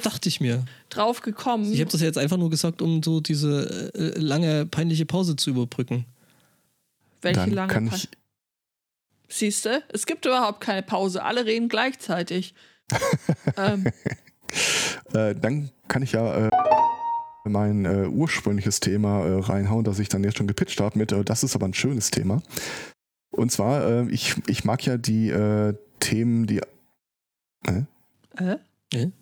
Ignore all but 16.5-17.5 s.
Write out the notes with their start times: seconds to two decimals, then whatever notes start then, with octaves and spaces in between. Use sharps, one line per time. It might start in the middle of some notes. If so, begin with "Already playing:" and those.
16.52 F#5
16.58 D6
16.65 D#5
16.71 A5
16.78 A#5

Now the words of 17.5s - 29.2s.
äh, mein äh, ursprüngliches Thema äh, reinhauen, das ich dann jetzt schon gepitcht habe mit, äh, das ist aber ein schönes Thema. Und zwar, äh, ich, ich mag ja die äh, Themen, die, äh? Äh?